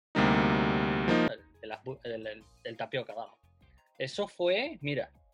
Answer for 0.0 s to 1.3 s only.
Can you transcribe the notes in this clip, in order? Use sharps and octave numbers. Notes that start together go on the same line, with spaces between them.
D2 C3 G3 A#3 D#4
F3 A#3 D#4